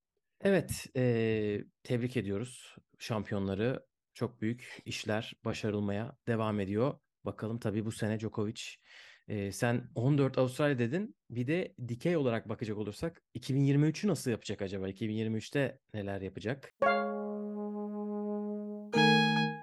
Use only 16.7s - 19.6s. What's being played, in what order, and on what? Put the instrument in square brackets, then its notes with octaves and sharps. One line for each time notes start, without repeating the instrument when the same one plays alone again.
[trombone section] G#3 [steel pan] C#5 F5
[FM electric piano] D#3 A3 A#4 [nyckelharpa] G#5